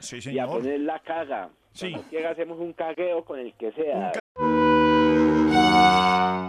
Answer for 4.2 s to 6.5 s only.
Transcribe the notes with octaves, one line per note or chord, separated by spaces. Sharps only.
D#2 B4
F#2 F#5